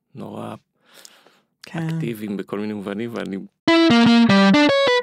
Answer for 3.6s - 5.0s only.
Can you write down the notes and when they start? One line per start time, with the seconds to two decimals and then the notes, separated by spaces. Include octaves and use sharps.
3.68 E4
3.90 A#3
4.06 A#3
4.30 G3
4.54 D4
4.69 C#5
4.88 B4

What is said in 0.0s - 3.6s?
נורא כן. אקטיביים בכל מיני מובנים ואני